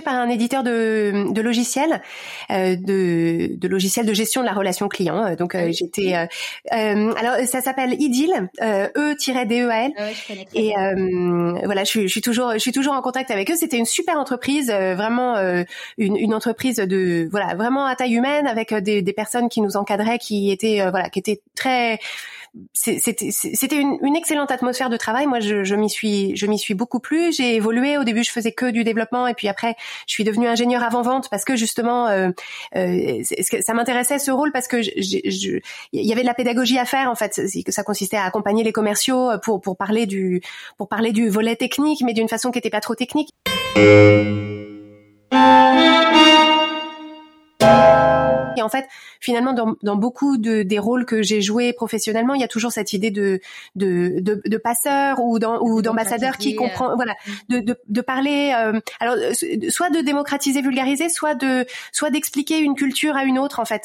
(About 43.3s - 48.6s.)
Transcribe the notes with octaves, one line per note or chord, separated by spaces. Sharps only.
C5
G#2
C4 A5
E4
D#4 A#5
D#2 C3 C5 E5 G#5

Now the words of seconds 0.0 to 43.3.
par un éditeur de, de logiciels, euh, de, de logiciels de gestion de la relation client. Donc, euh, j'étais alors ça s'appelle Idil, E-D-E-A-L. et voilà, je suis, je suis toujours je suis toujours en contact avec eux. C'était une super entreprise, vraiment une, une entreprise de voilà vraiment à taille humaine avec des, des personnes qui nous encadraient, qui étaient voilà qui étaient très c'était une, une, excellente atmosphère de travail. Moi, je, je m'y suis je m'y suis beaucoup plu. J'ai évolué. Au début, je faisais que du développement, et puis après, je suis devenue ingénieure avant vente parce que justement, euh, euh, ça m'intéressait ce rôle? Parce que il y avait de la pédagogie à faire en fait. Que ça consistait à accompagner les commerciaux pour pour parler du pour parler du volet technique, mais d'une façon qui était pas trop technique.